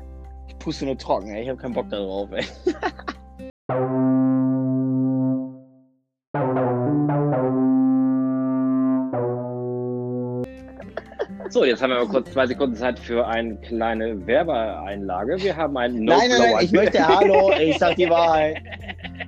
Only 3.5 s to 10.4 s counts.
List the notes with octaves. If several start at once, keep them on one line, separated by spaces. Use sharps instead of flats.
C3
D3
C3
C3
B2
D3
D3
C3
B2